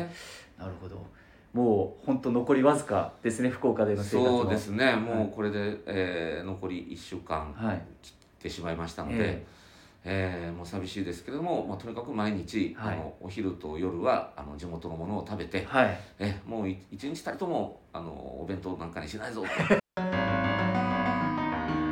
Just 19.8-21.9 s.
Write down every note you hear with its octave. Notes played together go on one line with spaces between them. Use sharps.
F#3
G#1
G#1
G#1
F#3
B3
G#1
B3
D#3
D#4
D#2
D#3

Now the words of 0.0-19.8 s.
はい、すね。なるほど。もう本当残りわずかですね福岡での生活そうですね。もうこれで、はい、えー、残り1週間 切ってしまいましたので、えーえー、もう寂しいですけれども、まあ、とにかく毎日、はい、あのお昼と夜はあの地元のものを食べて、はい、えもう一日たりともあのお弁当なんかにしないぞと、